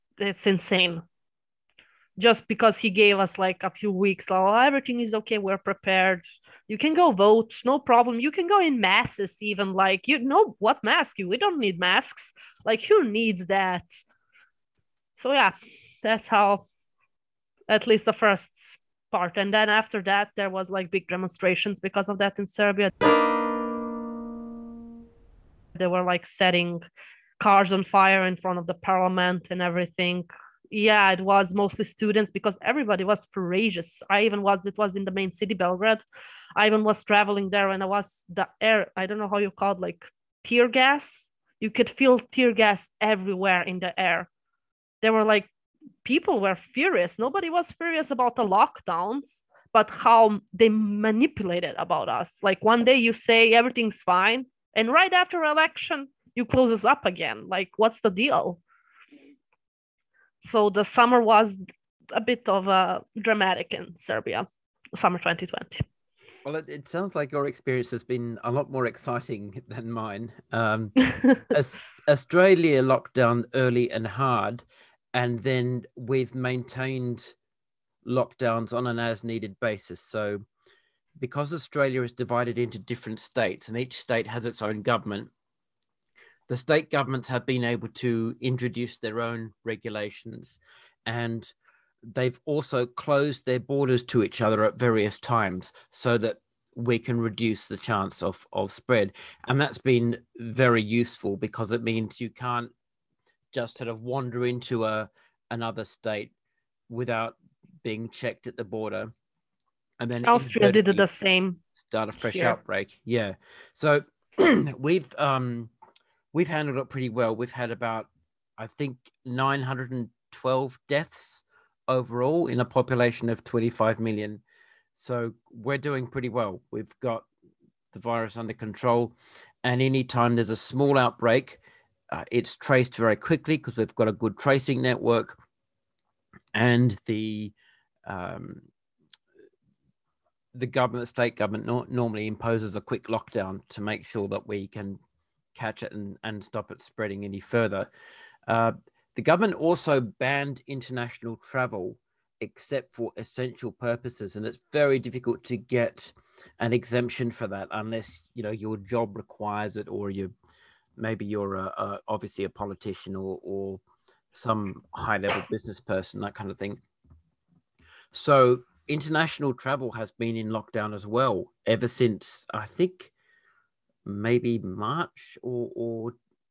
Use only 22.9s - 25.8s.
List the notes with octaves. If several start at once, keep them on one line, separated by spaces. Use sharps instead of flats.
A#3 D4 D#4 B4